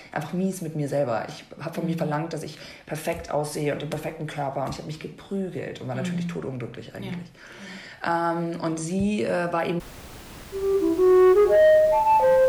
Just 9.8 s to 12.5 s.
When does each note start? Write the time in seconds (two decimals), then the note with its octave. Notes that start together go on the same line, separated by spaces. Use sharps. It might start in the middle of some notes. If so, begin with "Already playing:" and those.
10.53 G4
10.81 E4
10.96 F#4
11.35 G#4
11.49 D#5
11.91 A5
12.05 A5
12.22 C5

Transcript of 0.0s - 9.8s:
einfach mies mit mir selber. Ich habe von mir verlangt, dass ich perfekt aussehe und den perfekten Körper und ich habe mich geprügelt und war natürlich mhm. totunglücklich eigentlich. Ja. Ähm, und sie äh, war eben